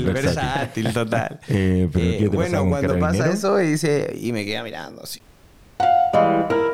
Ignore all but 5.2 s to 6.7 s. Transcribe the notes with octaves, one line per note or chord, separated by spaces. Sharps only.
F5 F#5
E3 G3 G#3 F5
E4 A#4 F6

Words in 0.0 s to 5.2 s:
versátil, total. Eh, pero ¿qué te bueno, cuando pasa eso y dice, y me queda mirando así